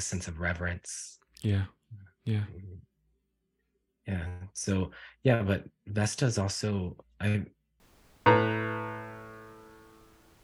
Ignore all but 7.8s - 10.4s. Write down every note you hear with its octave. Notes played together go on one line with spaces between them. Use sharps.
A2 B4 A#5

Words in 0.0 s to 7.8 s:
a sense of reverence. Yeah. Yeah. Yeah. So yeah, but Vesta is also I